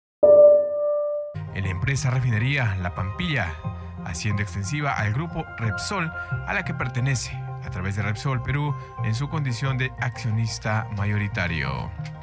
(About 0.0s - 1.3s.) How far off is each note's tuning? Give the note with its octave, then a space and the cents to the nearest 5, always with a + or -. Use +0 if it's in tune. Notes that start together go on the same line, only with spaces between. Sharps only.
D5 +5